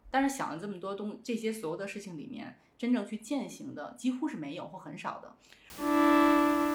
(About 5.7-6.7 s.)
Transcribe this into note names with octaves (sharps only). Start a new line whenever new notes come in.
D4 E4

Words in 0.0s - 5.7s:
但是想了这么多东，这些所有的事情里面，真正去践行的几乎是没有或很少的。